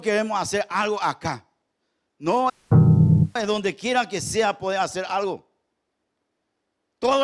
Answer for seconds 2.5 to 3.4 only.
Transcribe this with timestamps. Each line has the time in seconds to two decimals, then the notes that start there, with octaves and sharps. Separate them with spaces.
2.71 G2 B2 D#3 E3